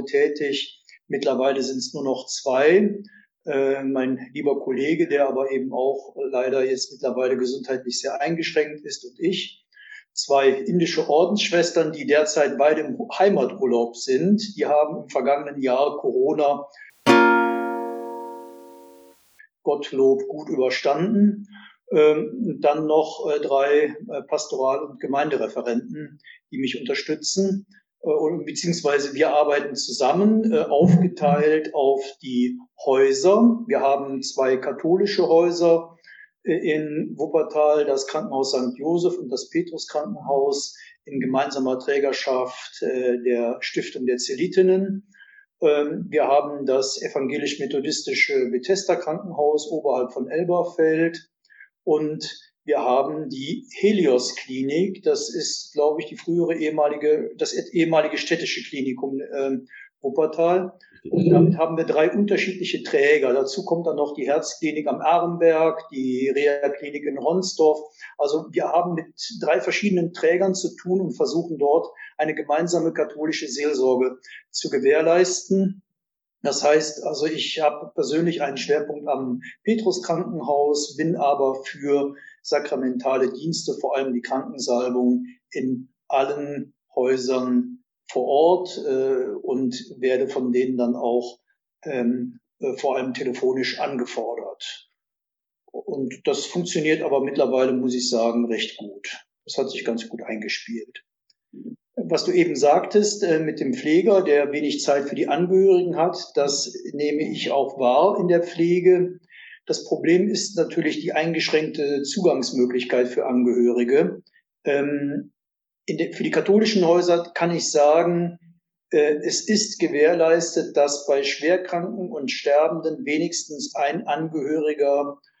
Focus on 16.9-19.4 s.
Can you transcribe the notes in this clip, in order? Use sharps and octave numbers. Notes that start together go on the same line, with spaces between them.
A#3 C#4 F4 A#4